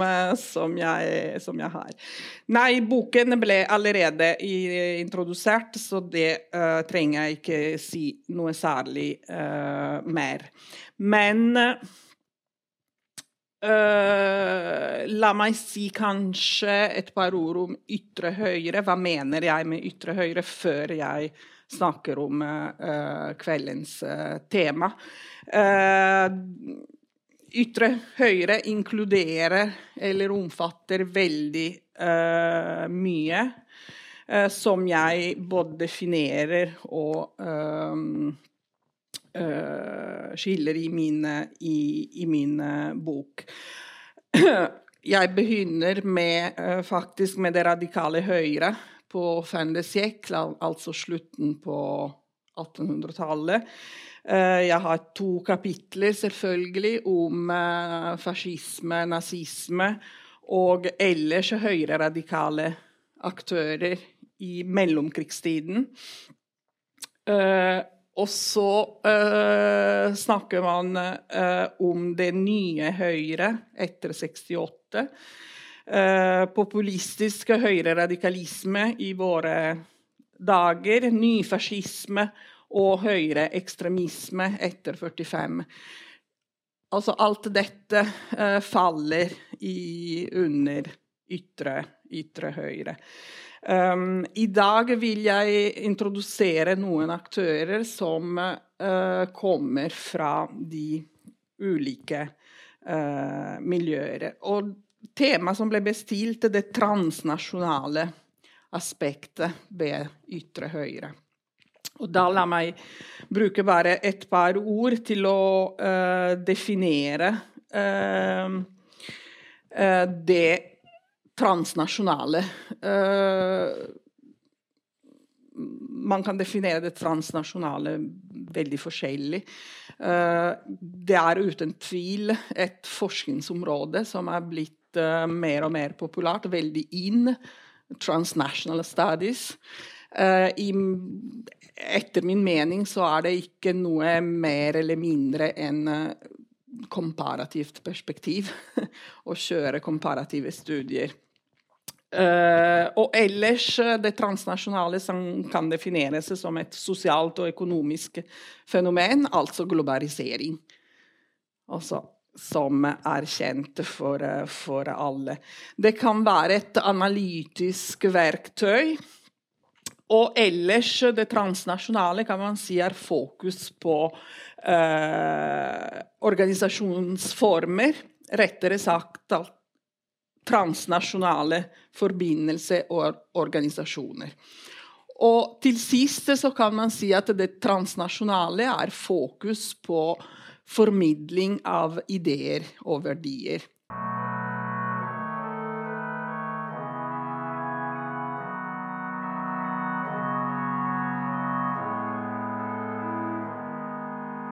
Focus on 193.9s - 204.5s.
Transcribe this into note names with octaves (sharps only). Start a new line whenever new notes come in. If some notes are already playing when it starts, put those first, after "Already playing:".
Already playing: B2 F#3 A3
B4
D#3 A3 C#5
A4
B4
C#5
C#3 E3 B3 D#5
E5
G#5
F#5
D#3 F#3 B3
E5
F#5
C#3 F#3 B3 D#5
C#5
C#5
D#5
A2 G#3 B3 C#5
A4
E4
D#3 G#3 B3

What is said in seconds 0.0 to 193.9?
eh, som, jeg, som, jeg, har. Nei, boken ble allerede introdusert, så det uh, trenger jeg ikke si noe særlig uh, mer. Men uh, la meg si kanskje et par ord om ytre høyre. Hva mener jeg med ytre høyre, før jeg snakker om kveldens tema. Uh, ytre høyre inkluderer eller omfatter veldig uh, mye uh, som jeg både definerer og uh, skiller i min, i, i min bok. Jeg begynner med, faktisk med det radikale høyre på Fendesiek, altså slutten på 1800-tallet. Eh, jeg har to kapitler, selvfølgelig, om eh, fascisme, nazisme og ellers høyreradikale aktører i mellomkrigstiden. Uh, og så snakker man om det nye Høyre etter 68. populistisk høyreradikalisme i våre dager. Nyfascisme og høyreekstremisme etter 45. Altså alt dette uh, faller i, under ytre, ytre høyre. Um, I dag vil jeg introdusere noen aktører som uh, kommer fra de ulike uh, miljøer. Og temaet som ble bestilt, det transnasjonale aspektet ved ytre høyre. Og da la meg bruke bare et par ord til å uh, definere uh, uh, det transnasjonale. man kan definere det transnasjonale veldig forskjellig. det er uten tvil et forskningsområde som er blitt mer og mer populært, veldig in. Transnational studies. Uh, i, etter min mening så er det ikke noe mer eller mindre enn uh, komparativt perspektiv å kjøre komparative studier. Uh, og ellers det transnasjonale som kan defineres som et sosialt og økonomisk fenomen, altså globalisering. Altså, som er kjent for, for alle. Det kan være et analytisk verktøy og ellers, det transnasjonale kan man si er fokus på eh, organisasjonsformer. Rettere sagt transnasjonale forbindelser og organisasjoner. Og til sist så kan man si at det transnasjonale er fokus på formidling av ideer og verdier.